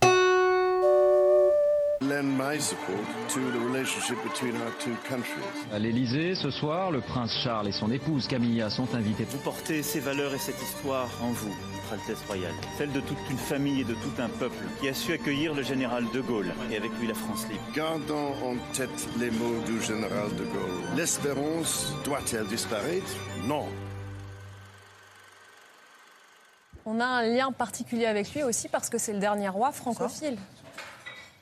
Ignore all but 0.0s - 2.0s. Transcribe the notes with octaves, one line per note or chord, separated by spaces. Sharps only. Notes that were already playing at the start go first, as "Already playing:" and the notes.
F#4
D5